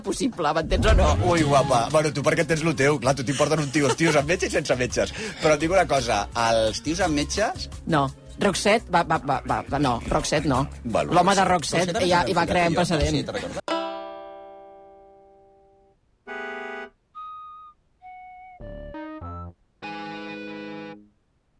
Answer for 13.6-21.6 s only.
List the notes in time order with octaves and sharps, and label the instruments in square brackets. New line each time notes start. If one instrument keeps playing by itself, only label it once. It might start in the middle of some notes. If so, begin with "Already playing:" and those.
[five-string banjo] G3 E4
[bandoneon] A3 B3 G4 G#4 B4 F#5
[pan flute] D#6
F#5
[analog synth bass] D1 [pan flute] D5
[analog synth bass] D#4
[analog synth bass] F2 [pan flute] E6
[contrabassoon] G#2 [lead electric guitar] B4 G#5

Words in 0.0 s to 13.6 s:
possible, m'entens o no? Ui, guapa. Bueno, tu perquè tens el teu. Clar, tu t'importen un tio, els tios amb metge i sense metges. Però et dic una cosa, els tios amb metges... No. Roxette va, va, va, va, va no, Roxette no. Bueno, L'home de Roxette ja hi va crear un precedent.